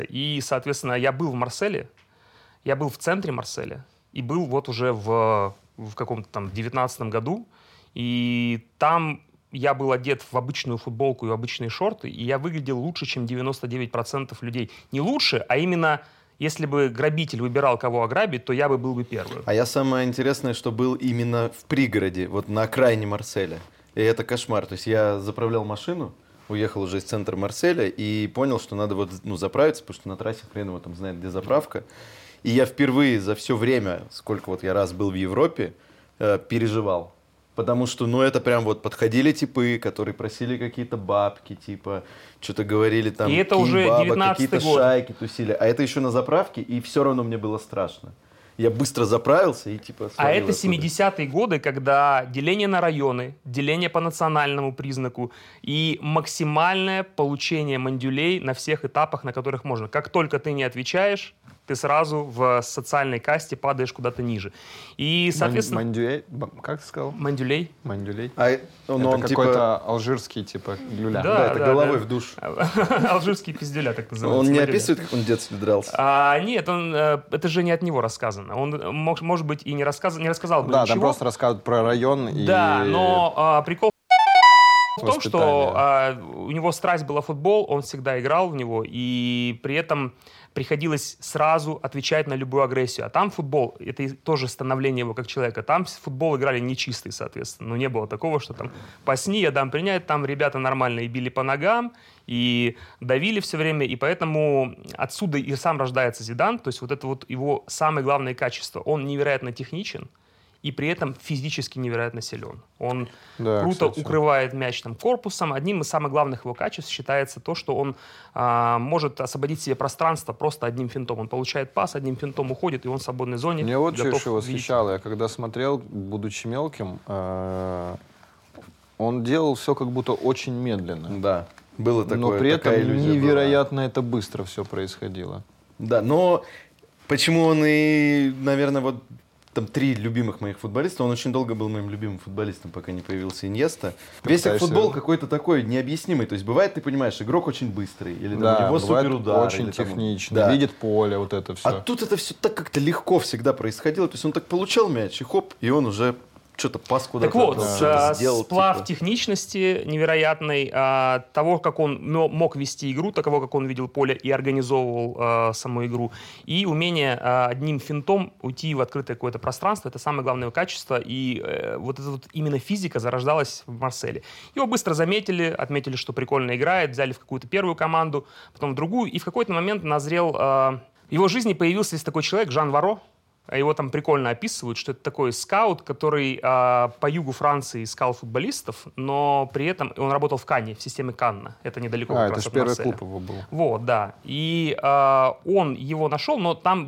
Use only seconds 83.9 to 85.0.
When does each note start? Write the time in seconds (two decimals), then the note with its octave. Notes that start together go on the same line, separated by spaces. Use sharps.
84.11 F#5
84.19 A5
84.27 G5
84.35 F#5
84.42 B5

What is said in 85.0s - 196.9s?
в том, что а, у него страсть была футбол, он всегда играл в него, и при этом приходилось сразу отвечать на любую агрессию. А там футбол, это тоже становление его как человека. Там футбол играли нечистый, соответственно. Но не было такого, что там посни, я дам принять. Там ребята нормально и били по ногам, и давили все время. И поэтому отсюда и сам рождается Зидан. То есть вот это вот его самое главное качество. Он невероятно техничен, и при этом физически невероятно силен. Он Да, круто кстати. укрывает мяч там корпусом. Одним из самых главных его качеств считается то, что он а, может освободить себе пространство просто одним финтом. Он получает пас, одним финтом уходит, и он в свободной зоне. Мне вот что готов еще восхищало. Я когда смотрел, будучи мелким, э, он делал все как будто очень медленно. Да, было такое. но при этом иллюзия была. невероятно это быстро все происходило. Да, но почему он и, наверное, вот там три любимых моих футболиста, он очень долго был моим любимым футболистом, пока не появился Иньеста. Весь пытаешься- футбол какой-то такой необъяснимый. То есть бывает, ты понимаешь, игрок очень быстрый, или там, у Да, него бывает суперудар. очень или там- техничный, Да. видит поле, вот это все. А тут это все так как-то легко всегда происходило. То есть он так получал мяч, и хоп, и он уже что-то пас куда-то. Так вот, отдал, с- что-то а, сделал, сплав типа. техничности невероятный, а, того, как он мо- мог вести игру, того, как он видел поле и организовывал а, саму игру, и умение а, одним финтом уйти в открытое какое-то пространство, это самое главное качество, и э, вот эта вот именно физика зарождалась в Марселе. Его быстро заметили, отметили, что прикольно играет, взяли в какую-то первую команду, потом в другую, и в какой-то момент назрел... а, в его жизни появился здесь такой человек, Жан Варо, Его там прикольно описывают, что это такой скаут, который а, по югу Франции искал футболистов, но при этом он работал в Канне, в системе Канна. Это недалеко А, это же первый Марселя. клуб его был. Вот, да. И а, он его нашел, но там